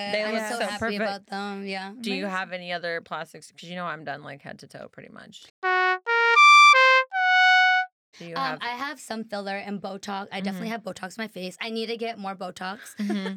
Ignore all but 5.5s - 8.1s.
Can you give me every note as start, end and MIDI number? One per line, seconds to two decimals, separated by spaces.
5.64 5.93 66
6.08 6.33 70
6.36 6.72 86
6.74 7.00 72
7.14 7.82 78